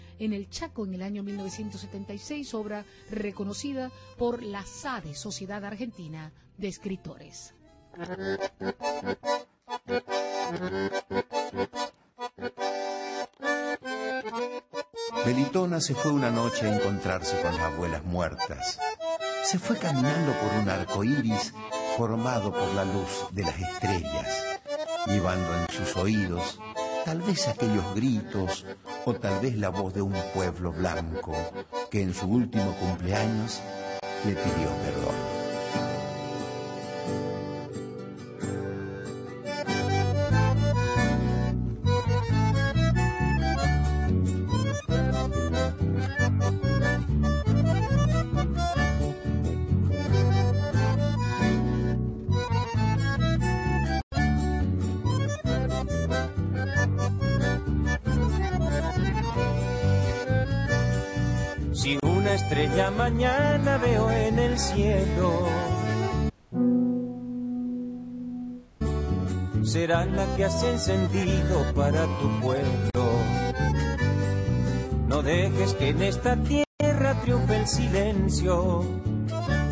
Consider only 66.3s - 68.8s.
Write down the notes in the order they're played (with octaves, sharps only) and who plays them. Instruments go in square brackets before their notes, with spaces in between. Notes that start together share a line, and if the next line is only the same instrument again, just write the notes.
[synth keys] B2 F3 B3 C4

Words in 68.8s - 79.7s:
Será la que has encendido para tu pueblo. No dejes que en esta tierra triunfe el silencio.